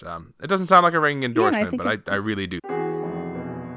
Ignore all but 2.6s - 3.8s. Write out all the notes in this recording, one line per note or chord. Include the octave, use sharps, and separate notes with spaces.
G4
E2 F#4 G#4
F1
B2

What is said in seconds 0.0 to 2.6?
Um, it doesn't sound like a ringing endorsement, think but it- I, I really do